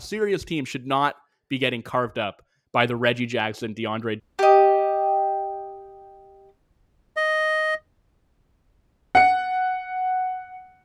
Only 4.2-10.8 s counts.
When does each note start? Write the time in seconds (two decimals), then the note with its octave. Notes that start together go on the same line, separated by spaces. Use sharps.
4.39 G4 D#5
7.17 D#5
9.15 F#5 C#7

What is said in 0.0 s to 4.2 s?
serious team should not be getting carved up by the Reggie Jackson, DeAndre